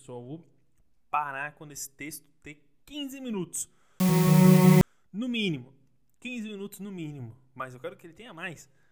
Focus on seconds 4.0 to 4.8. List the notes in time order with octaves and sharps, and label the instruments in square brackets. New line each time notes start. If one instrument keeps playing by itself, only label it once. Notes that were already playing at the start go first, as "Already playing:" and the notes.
Already playing: [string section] F#3
[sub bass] E3
D#3
D#3
D#3